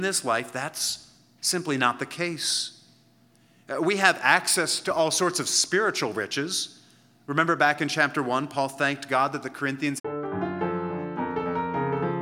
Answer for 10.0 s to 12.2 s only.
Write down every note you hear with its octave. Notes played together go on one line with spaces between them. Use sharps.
D3 A4
G4
F#2
F4
F3 A4
D3
F2 A#4
A4
F2
A#4
C#3 A#4
A4
F3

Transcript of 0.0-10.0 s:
this life, that's simply not the case. Uh, we have access to all sorts of spiritual riches Remember back in chapter 1, Paul thanked God that the Corinthians